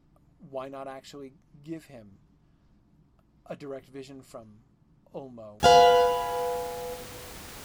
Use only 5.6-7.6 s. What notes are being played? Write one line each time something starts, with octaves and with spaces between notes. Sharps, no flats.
B4 F5 G#5